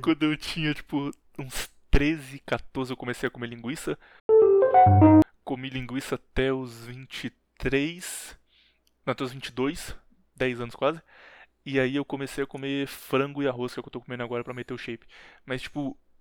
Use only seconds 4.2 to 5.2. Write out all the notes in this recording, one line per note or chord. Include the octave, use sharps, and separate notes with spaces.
A4
G4
C5
F#5
G2
D#4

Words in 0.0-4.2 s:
quando eu tinha, tipo, uns 13, 14, eu comecei a comer linguiça.